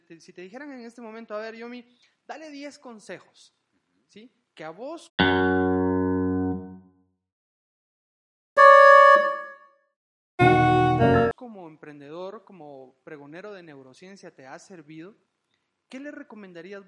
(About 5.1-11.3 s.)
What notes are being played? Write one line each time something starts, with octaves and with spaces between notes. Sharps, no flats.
F#2
C#5 D5
E1 D#3 F#4
F1 F#2 A#3 D5
E6 G#6 A6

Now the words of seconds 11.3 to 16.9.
como emprendedor, como pregonero de neurociencia te ha servido, ¿qué le recomendarías